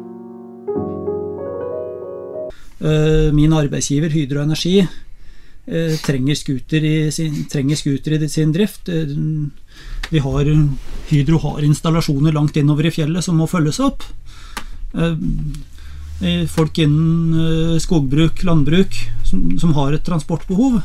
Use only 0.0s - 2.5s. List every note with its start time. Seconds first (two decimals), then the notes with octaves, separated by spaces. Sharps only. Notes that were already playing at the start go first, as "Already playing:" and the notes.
Already playing: A#2 F#3
0.67 G#4
0.75 F#2 E3 G#3 C#4 F#4
1.06 G#4
1.38 C#5
1.46 B4
1.52 A#4
1.61 B4
1.71 D#5
2.02 C#5
2.33 D#5